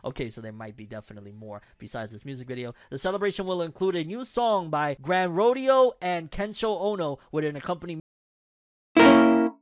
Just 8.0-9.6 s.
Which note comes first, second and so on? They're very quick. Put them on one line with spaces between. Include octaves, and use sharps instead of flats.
E4 A#4 A#3 C#4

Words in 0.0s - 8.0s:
Okay, so there might be definitely more besides this music video. The celebration will include a new song by GRANRODEO and Kensho Ono with an accompanying